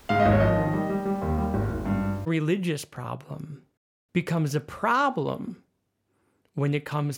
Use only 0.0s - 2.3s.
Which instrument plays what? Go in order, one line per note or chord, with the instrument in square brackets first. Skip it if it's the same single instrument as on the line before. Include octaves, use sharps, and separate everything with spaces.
[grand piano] G#2 F5
D#5
G#1 C#5
F3 D#5
D#3
G3
G3
G3
D#2
G3
G#1
G#1
G2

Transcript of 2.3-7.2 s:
religious problem becomes a problem when it comes